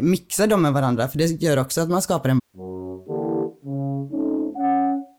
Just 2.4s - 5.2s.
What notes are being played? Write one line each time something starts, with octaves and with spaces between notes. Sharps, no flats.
F#2
D3 E3 A#3 D4 E4 G4
C#3
F2 A3 C#4 D#4
C#4 F#5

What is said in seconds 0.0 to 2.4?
mixa dem med varandra, för det gör också att man skapar en